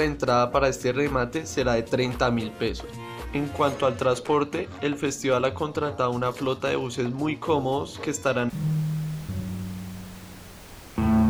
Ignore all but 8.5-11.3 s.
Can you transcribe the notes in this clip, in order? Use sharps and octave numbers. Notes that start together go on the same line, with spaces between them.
D#3 G3
G2 F#3
D#2 A2 C#3